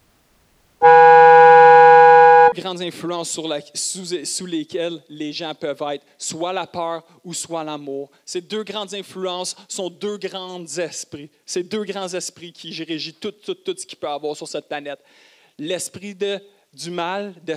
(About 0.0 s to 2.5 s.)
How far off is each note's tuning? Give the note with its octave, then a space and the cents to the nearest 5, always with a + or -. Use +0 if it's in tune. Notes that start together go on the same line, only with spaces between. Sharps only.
B4 -20 G#5 -20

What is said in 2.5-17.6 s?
grandes influences sous, lesquelles les gens peuvent être, soit la peur ou soit l'amour. Ces deux grandes influences sont deux grands esprits. Ces deux grands esprits qui régissent tout, tout, tout ce qu'il peut avoir sur cette planète. L'esprit de du mal de